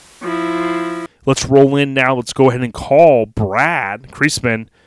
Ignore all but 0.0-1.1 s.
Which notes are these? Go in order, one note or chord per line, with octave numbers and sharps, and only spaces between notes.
F3 E4